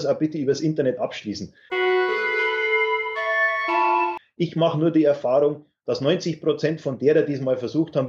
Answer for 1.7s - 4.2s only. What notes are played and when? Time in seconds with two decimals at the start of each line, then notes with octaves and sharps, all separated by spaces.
1.72 F#4 B4 C7
2.09 G#4 A4 C7
2.39 B5
3.16 E5 C#6 A6
3.68 F4 A5 B5